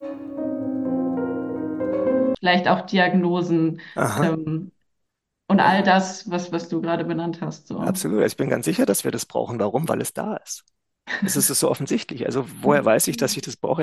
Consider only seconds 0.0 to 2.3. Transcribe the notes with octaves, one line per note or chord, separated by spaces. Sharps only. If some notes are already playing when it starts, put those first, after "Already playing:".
Already playing: C#4 D#4 C#5
D#4
C4 D#4 D#5
C4
F3 C4 C5
F3
A#4
D#4
A#4
D#4
G3 C5
C#5
A#3 C4 C5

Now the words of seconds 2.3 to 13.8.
vielleicht auch Diagnosen ähm, und all das, was, was du gerade benannt hast. So. Absolut. Ich bin ganz sicher, dass wir das brauchen. Warum? Weil es da ist. Es ist so offensichtlich. Also woher weiß ich, dass ich das brauche?